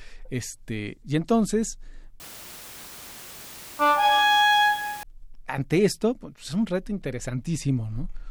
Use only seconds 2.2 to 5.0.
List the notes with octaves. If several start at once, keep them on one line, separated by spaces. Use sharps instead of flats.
D4
G#5